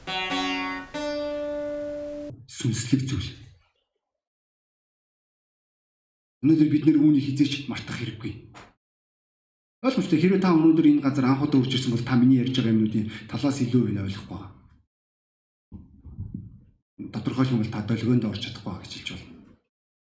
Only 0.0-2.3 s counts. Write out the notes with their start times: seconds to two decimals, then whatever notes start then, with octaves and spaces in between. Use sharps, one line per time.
0.07 F#3
0.30 F#3 C#4
0.94 D4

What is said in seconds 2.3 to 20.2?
сүнслэг зүйл. Өнөөдөр бид нэр үүнийг хизээч мартах хэрэггүй. Ойлгомжтой хэрвээ та өнөөдөр энэ газар анх удаа үрж ирсэн бол та миний ярьж байгаа юмнуудын талаас илүү байна ойлгохгүй байгаа тодорхой юм бол та долгионд орж чадахгүй гэж хэлж байна.